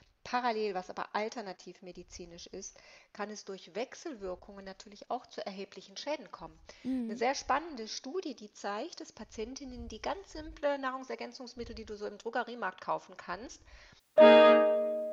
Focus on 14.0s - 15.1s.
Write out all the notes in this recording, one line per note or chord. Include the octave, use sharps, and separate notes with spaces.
A#3 D#4 G#4 D#5